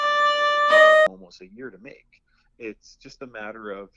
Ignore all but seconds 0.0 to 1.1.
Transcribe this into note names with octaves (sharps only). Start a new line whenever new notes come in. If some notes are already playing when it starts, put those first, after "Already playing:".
Already playing: D5
D#5